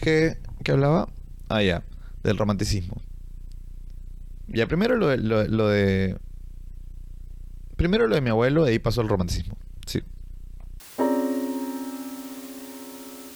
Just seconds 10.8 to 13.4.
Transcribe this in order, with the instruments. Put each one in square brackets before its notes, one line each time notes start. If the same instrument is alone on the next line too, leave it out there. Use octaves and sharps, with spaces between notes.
[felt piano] C4 C#4 F4 G#4 D5 A#5